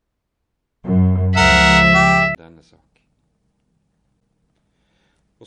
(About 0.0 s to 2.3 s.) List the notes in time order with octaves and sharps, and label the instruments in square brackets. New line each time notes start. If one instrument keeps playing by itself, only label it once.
[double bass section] F#2
[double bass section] C#2 F3 [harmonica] A#4 F#5 [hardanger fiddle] E5
[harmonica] G4